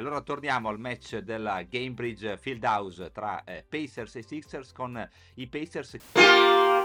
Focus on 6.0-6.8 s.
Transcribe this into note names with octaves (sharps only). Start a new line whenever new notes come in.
A#3 F4 G4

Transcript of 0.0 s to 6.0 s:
Allora torniamo al match della Gamebridge Fieldhouse tra eh, Pacers e Sixers con i Pacers